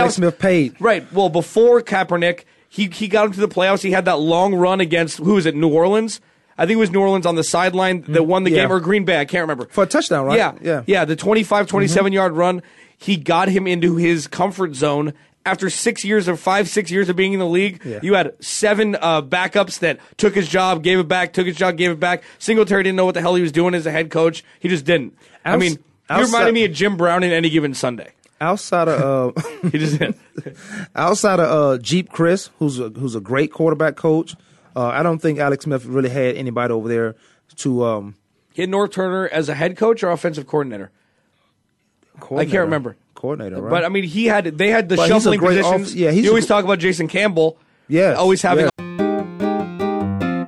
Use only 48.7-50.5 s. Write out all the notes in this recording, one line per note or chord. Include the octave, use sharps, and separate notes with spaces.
F3
G#3 D#4 G4
F3
G#3 D#4 G4
F3
G#3 D#4 G4
G2
F3 C4 F4 C5